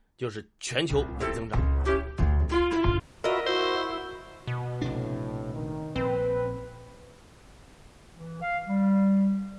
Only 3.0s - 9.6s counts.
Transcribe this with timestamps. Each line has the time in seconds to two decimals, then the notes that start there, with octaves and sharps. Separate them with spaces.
3.24 F4 F#4 A#4 B4 D#5 E5
3.46 E4 F#4 C5
4.47 B2
4.82 A#1 A2 C3 D4
5.53 D#3
5.96 A#1 C4 B4
8.16 E3
8.42 F5
8.67 G3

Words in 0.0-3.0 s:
就是全球稳增长。